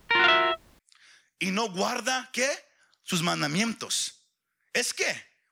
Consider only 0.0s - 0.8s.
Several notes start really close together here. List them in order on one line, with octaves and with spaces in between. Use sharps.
A#4 F4 F#4 F5 E5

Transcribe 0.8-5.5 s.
y no guarda, ¿qué? Sus mandamientos. Es que